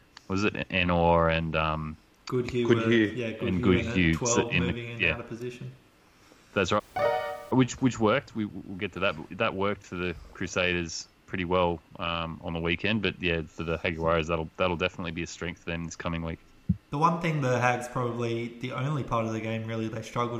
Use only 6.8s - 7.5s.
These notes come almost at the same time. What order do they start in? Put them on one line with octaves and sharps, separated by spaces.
F#5 D5 D#5 A#4